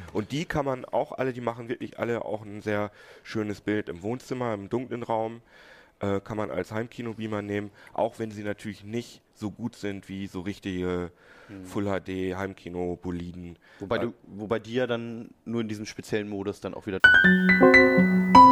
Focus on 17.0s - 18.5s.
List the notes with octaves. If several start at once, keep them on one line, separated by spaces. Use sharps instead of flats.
F#6
G6
F#3 A6
B6
C4 F#4 C5
B6
F#3
C4 B5